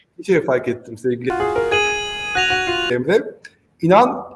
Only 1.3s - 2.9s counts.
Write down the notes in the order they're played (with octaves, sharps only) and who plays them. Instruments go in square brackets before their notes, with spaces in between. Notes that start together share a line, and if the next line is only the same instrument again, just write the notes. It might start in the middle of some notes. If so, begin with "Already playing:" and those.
Already playing: [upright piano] F4 F#4
G#4
A#4
[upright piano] G#4 [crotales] G#6 D#7 F#7
[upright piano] F#4 [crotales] F#6 A#6 F7
[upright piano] F#4
F4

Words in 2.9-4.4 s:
Emre. İnan